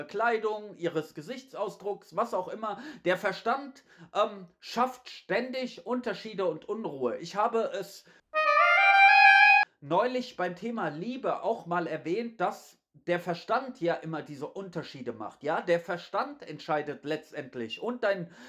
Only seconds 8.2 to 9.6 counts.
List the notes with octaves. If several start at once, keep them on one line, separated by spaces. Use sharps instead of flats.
D#5
D5
F5
G5
G5
G#5
G5
G#5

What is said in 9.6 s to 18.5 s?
neulich beim Thema Liebe auch mal erwähnt, dass der Verstand ja immer diese Unterschiede macht. Ja, der Verstand entscheidet letztendlich und dein,